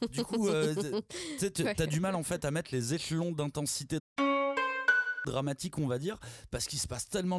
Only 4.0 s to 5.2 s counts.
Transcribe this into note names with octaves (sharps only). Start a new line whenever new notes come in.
C#4
C5
F#6